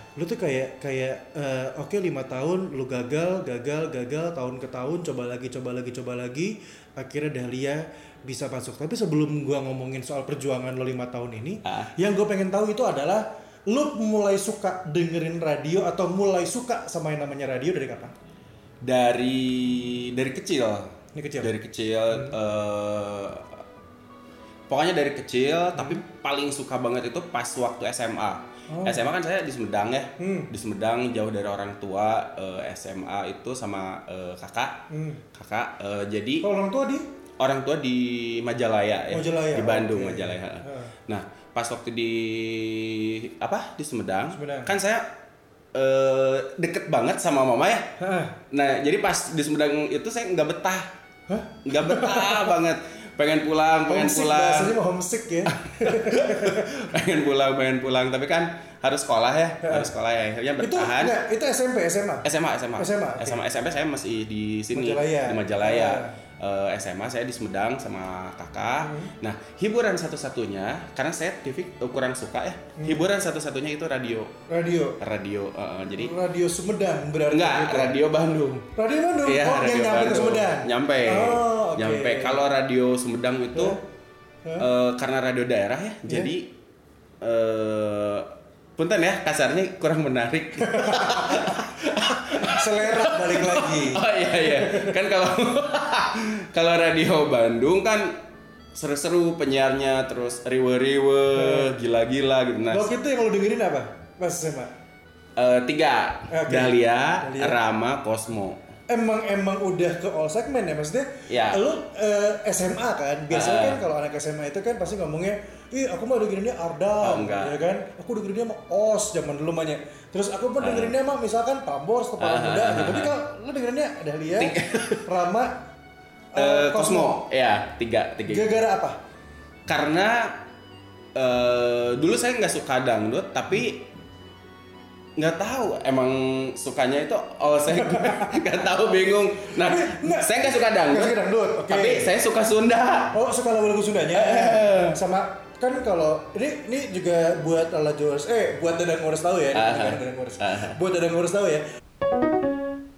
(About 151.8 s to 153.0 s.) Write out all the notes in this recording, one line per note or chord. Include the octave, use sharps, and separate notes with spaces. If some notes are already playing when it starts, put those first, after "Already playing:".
C#5
B3
D#4
F#4
C#4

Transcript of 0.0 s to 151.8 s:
lu tuh kayak kayak eh, oke lima tahun lu gagal gagal gagal tahun ke tahun coba lagi coba lagi coba lagi akhirnya Dahlia bisa masuk tapi sebelum gua ngomongin soal perjuangan lo lima tahun ini Ah. yang gue pengen tahu itu adalah lu mulai suka dengerin radio atau mulai suka sama yang namanya radio dari kapan Dari dari kecil. Ini kecil? Dari kecil eh, pokoknya dari kecil tapi paling suka banget itu pas waktu SMA. SMA kan saya di Sumedang ya. Hmm. Di Sumedang jauh dari orang tua eh, SMA itu sama eh, kakak. Hmm. Kakak eh, jadi kalau orang tua di orang tua di Majalaya ya Majalaya, di Bandung oke. Majalaya Heeh. nah pas waktu di apa di Sumedang, Sumedang. kan saya eh, deket banget sama mama ya Hah? nah jadi pas di Sumedang itu saya nggak betah nggak betah banget pengen pulang pengen homesick pulang. bahasanya mah homesick ya. Pengen pulang pengen pulang. Tapi kan harus sekolah ya harus sekolah ya. Akhirnya itu bertahan. enggak, itu SMP SMA SMA SMA SMA, oke. SMA SMP saya masih di sini Majalaya. di Majalaya. Ah. Eh, SMA saya di Sumedang sama kakak Hmm. nah hiburan satu-satunya karena saya TV kurang suka ya Hmm. hiburan satu-satunya itu radio radio radio eh, jadi radio Sumedang berarti enggak gitu. radio Bandung radio Bandung Iya, oh yang radio nyampe ke Bandung. Sumedang Nyampe. oh, oke. Nyampe. Kalau radio Sumedang itu Hah? eh, karena radio daerah ya, jadi eh punten ya kasarnya kurang menarik. selera balik lagi oh iya iya. Kan kalau kalau radio Bandung kan seru-seru penyiarnya terus riwe-riwe, gila-gila gitu. Nah, waktu itu yang lo dengerin apa pas SMA eh, tiga Oke. Dahlia, Dahlia. Rama, Cosmo. emang emang udah ke all segmen ya maksudnya Ya. lu eh, SMA kan biasanya Ah. kan kalau anak SMA itu kan pasti ngomongnya ih aku mah dengerinnya Ardal Oh, enggak. ya kan aku dengerinnya mah OS zaman dulu mahnya terus aku pun dengerinnya mah misalkan Pambors kepala Ah, muda ah, gitu ah, tapi kalau lu dengerinnya Dahlia Rama Eh, eh, Cosmo. ya tiga tiga. gara-gara apa karena eh dulu saya nggak suka dangdut tapi nggak tahu emang sukanya itu oh saya nggak tahu bingung nah Nggak. saya nggak suka dangdut Nggak suka dangdut, oke. tapi saya suka Sunda Oh suka lagu-lagu Sundanya Eh. sama kan kalau ini ini juga buat ala Joris eh buat Dadang Ngurus tahu ya ini Ah. bukan Dadang Ngurus. Ah. buat Dadang Ngurus tahu ya